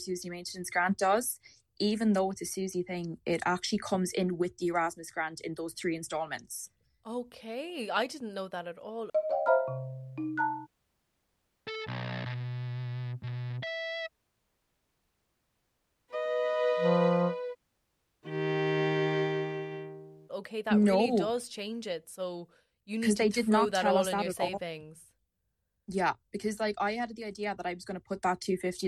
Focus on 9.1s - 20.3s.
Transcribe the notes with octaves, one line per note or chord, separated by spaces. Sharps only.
D#5
C#5 D#5 F5 G5
C5 E5 F5 A#5 B5 F6
C3
D#4
A5 A#5 F#6
A4
B1
B2
B2
E5
B4 D#5
F3
D#3 G4